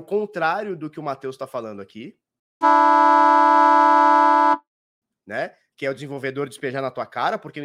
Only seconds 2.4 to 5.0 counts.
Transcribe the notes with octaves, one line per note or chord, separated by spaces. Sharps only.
D4 E4